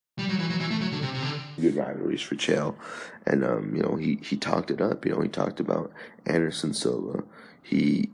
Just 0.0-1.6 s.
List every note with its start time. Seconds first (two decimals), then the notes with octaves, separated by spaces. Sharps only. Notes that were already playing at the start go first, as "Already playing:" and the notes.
0.19 G3
0.29 F#3
0.40 E3
0.50 F#3
0.60 E3
0.71 A3
0.81 F#3
0.92 D3
1.02 C3
1.14 C3
1.23 D3